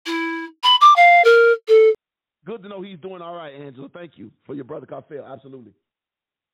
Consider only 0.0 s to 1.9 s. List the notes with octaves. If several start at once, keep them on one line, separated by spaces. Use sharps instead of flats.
E4
B5
D6
F5
A#4
A4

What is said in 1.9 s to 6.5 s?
Good to know he's doing all right, Angela. Thank you for your brother Carfell. Absolutely.